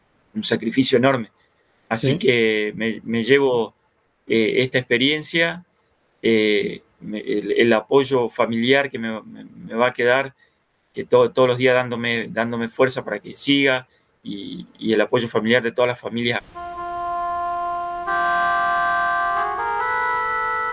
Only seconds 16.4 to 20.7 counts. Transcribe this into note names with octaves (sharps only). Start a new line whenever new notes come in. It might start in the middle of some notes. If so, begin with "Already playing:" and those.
F4
F4
F4 G4
F#4 G#4
G#4 A#4
A4 B4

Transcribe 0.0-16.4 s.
sacrificio enorme. Así que me, llevo eh, esta experiencia, eh, el, apoyo familiar que me, va a quedar, que todos los días dándome, dándome fuerza para que siga, y, el apoyo familiar de todas las familias